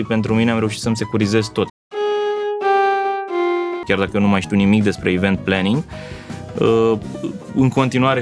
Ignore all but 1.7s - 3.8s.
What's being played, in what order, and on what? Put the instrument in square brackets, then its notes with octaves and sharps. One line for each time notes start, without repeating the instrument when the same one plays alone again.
[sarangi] G#4
G4
F4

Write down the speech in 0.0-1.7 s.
pentru mine am reușit să-mi securizez tot,